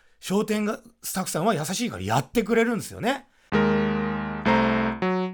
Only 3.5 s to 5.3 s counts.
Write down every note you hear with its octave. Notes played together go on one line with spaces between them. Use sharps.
D#2 G#3 A#4
C2 A3 C5 A#5
F#3